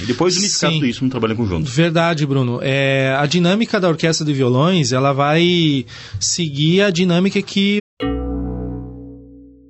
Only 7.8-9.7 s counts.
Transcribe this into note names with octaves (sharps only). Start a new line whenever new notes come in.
B1 C#4 A4 B4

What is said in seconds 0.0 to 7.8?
E depois unificar tudo isso no trabalho em conjunto. Verdade, Bruno. É, a dinâmica da Orquestra de Violões, ela vai seguir a dinâmica que